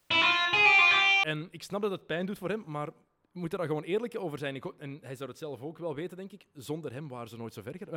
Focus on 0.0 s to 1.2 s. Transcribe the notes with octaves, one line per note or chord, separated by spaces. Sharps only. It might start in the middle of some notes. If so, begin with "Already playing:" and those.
E4
F4
G#4
G4
F4
G4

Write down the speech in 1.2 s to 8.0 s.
En ik snap dat het pijn doet voor hem, maar we moeten daar gewoon eerlijk over zijn. Ik, en hij zou het zelf ook wel weten, denk ik. Zonder hem waren ze nooit zo ver geraakt.